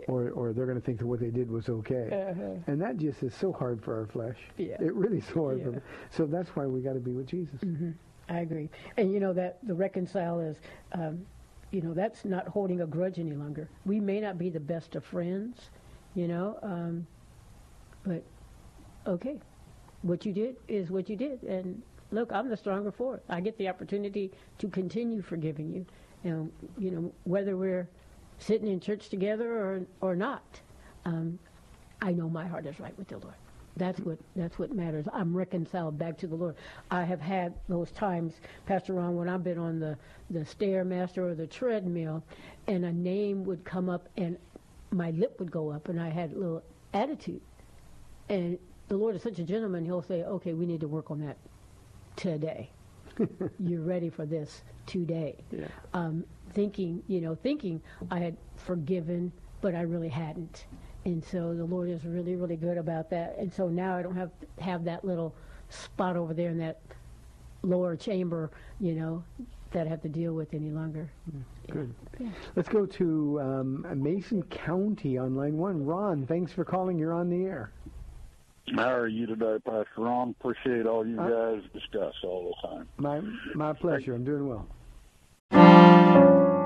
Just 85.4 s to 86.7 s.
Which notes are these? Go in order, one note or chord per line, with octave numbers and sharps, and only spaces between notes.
F3 G3 D4
C#4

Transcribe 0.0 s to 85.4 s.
or or they're going to think that what they did was okay, Uh-huh. and that just is so hard for our flesh. Yeah. It really is so hard. Yeah. For, so that's why we got to be with Jesus. I agree. And you know that the reconcile is, um, you know, that's not holding a grudge any longer. We may not be the best of friends, you know, um, but okay, what you did is what you did, and look, I'm the stronger for it. I get the opportunity to continue forgiving you, and you know whether we're sitting in church together or or not. Um, I know my heart is right with the Lord. That's what that's what matters. I'm reconciled back to the Lord. I have had those times, Pastor Ron, when I've been on the the stairmaster or the treadmill, and a name would come up, and my lip would go up, and I had a little attitude. And the Lord is such a gentleman; He'll say, "Okay, we need to work on that today. You're ready for this today." Yeah. um, thinking, you know, thinking I had forgiven, but I really hadn't. And so the Lord is really, really good about that. And so now I don't have have that little spot over there in that lower chamber, you know, that I have to deal with any longer. Good. Yeah. Let's go to um, Mason County on line one. Ron, thanks for calling. You're on the air. How are you today, Pastor Ron? Appreciate all you Uh, guys discuss all the time. My my pleasure. I'm doing well.